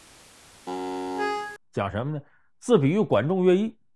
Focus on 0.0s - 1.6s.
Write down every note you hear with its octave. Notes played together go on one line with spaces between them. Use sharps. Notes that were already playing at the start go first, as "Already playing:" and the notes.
F#2
G#4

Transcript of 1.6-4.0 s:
讲什么呢？自比喻管仲、乐毅，